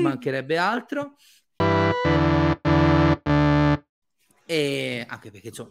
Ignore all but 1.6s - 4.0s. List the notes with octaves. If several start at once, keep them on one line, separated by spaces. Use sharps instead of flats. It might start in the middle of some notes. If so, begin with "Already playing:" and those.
Already playing: G2 E3 B4
E2 D3
E2 D3
D2 D3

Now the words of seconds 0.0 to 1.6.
mancherebbe altro.